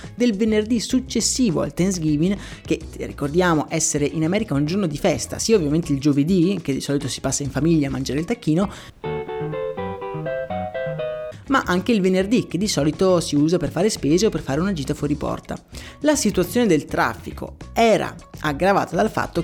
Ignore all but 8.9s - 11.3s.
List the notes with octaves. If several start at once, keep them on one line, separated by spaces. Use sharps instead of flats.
D#2 F#4 A4
F#4 A4
D#3
A4 C5
F#2 G4 B4
G4 B4
D#3
C5 E5
F#2 D#5 F#5
C5 E5
D#3
B4 D#5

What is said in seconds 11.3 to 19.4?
ma anche il venerdì, che di solito si usa per fare spese o per fare una gita fuori porta. La situazione del traffico era aggravata dal fatto